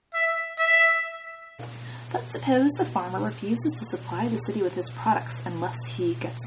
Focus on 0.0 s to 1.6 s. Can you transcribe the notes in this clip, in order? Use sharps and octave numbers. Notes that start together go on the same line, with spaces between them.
E5
E5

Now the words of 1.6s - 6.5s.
But suppose the farmer refuses to supply the city with his products unless he gets